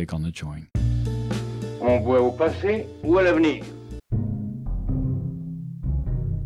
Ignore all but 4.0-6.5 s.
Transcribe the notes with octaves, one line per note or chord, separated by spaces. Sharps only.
G#2 C3 G#3 A#3
F1
D#1 G2 C#3 C4
C3 E3
C2 C#3 E3
F1 F#2 B2 D#3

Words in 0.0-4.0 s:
going to join. On voit au passé ou à l'avenir